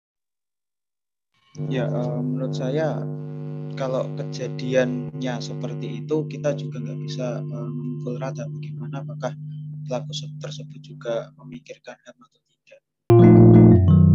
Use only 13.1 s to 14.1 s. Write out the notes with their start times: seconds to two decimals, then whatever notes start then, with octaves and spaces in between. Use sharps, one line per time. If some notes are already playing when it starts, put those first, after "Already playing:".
Already playing: A#2 F4
13.19 F3 A3 D#4
13.37 A#2
13.53 F3 A3 D#4
13.71 F#2
13.88 D#3 F#3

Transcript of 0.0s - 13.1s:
Ya, uh, menurut saya kalau kejadiannya seperti itu kita juga nggak bisa uh, memukul rata bagaimana apakah pelaku tersebut juga memikirkan HAM atau tidak.